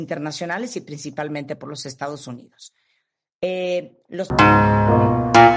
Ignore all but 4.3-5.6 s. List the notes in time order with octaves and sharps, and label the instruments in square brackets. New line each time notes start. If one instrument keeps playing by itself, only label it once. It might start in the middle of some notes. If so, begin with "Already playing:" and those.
Already playing: [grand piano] C#2 B2 F#3
[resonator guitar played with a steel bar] G#2
[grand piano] B2 A#3 F4 A#4
[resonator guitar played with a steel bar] A#2